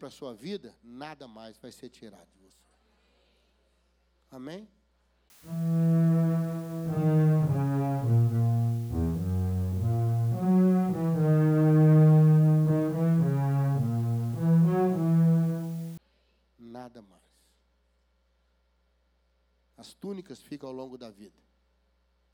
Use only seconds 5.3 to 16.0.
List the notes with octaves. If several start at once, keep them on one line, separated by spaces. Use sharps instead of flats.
E3
D#3
C#3
A#2
A#2
E2
F#2
A#2
F#3
E3
D#3
D#3
E3
C#3
A#2
E3
F#3
E3